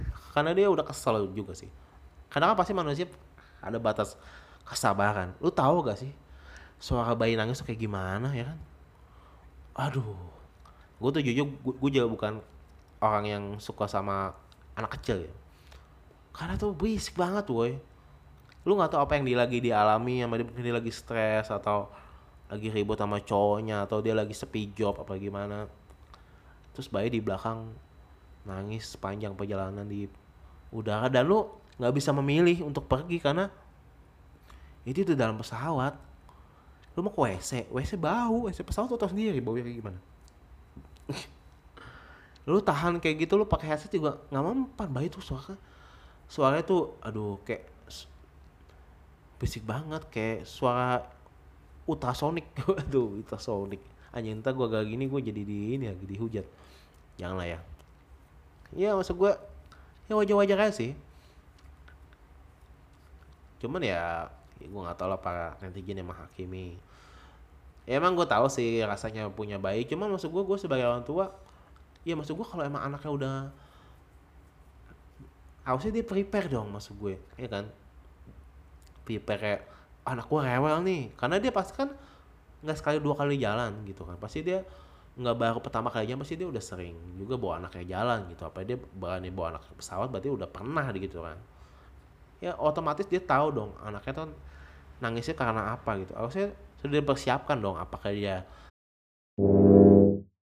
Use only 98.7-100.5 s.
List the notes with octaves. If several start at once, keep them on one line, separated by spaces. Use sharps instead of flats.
E2 G2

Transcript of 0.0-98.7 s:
karena dia udah kesel juga sih. Karena kan pasti manusia ada batas kesabaran. Lu tahu gak sih suara bayi nangis tuh kayak gimana ya kan? Aduh. Gue tuh jujur gue juga bukan orang yang suka sama anak kecil ya. Karena tuh berisik banget woi. Lu nggak tahu apa yang dia lagi dialami sama dia mungkin dia lagi stres atau lagi ribut sama cowoknya atau dia lagi sepi job apa gimana. Terus bayi di belakang nangis sepanjang perjalanan di udara. Dan lu nggak bisa memilih untuk pergi karena itu di dalam pesawat lu mau ke WC WC bau WC pesawat tuh tau sendiri baunya kayak gimana. Lu tahan kayak gitu lu pakai headset juga nggak mempan bayi tuh suara suaranya tuh aduh kayak berisik banget kayak suara ultrasonic. Aduh ultrasonic. Anjing entar gua gak gini gua jadi di ini lagi dihujat janganlah ya. Ya maksud gue ya wajar-wajar aja sih. Cuman ya, ya gue nggak tahu lah para netizen yang menghakimi. Ya emang gue tahu sih rasanya punya bayi. Cuman maksud gue gue sebagai orang tua ya maksud gue kalau emang anaknya udah harusnya dia prepare dong maksud gue. Ya kan? Prepare kayak anak gue rewel nih. Karena dia pasti kan nggak sekali dua kali jalan gitu kan. Pasti dia nggak baru pertama kalinya pasti dia udah sering juga bawa anaknya jalan gitu. Apa dia berani bawa anak pesawat berarti udah pernah gitu kan ya otomatis dia tahu dong anaknya tuh nangisnya karena apa gitu. Harusnya sudah dipersiapkan dong apakah dia